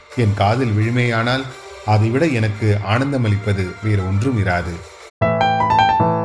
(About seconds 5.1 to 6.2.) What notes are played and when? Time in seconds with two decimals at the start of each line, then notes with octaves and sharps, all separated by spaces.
5.21 A2 E3 E5
5.41 G5
5.60 B5
5.70 A5
5.79 G5
5.89 A5
5.99 A2 E3